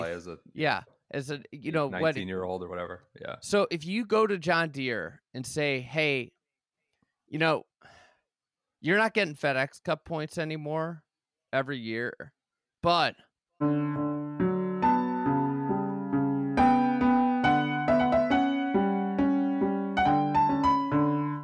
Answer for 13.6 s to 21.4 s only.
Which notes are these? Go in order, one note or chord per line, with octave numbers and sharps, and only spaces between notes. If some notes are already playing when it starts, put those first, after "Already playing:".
Already playing: D3 C#4
D3
F#3
B3 A5
C#3
G3
C#3
B3 G5
B3
D3 F#5
B3 E5
F#5
E5
C#4 F#5
G3
C#4
G3
F#5
D3 G5
A5
C#4
B5
D3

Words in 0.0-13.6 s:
as a yeah as a you know what 19 year old or whatever. Yeah. So if you go to John Deere and say, "Hey, you know, you're not getting FedEx Cup points anymore every year, but